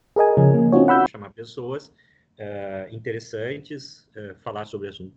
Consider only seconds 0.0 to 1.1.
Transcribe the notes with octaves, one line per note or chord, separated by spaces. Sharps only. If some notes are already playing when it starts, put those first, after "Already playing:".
G#4 A#4 D#5 G#5
C#3 F3 C#4
A#3
C4 C#4 D#4 F4 F#4 C#5
F#5 B5 E6 G6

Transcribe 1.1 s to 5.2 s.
chamar pessoas é, interessantes, é, falar sobre assuntos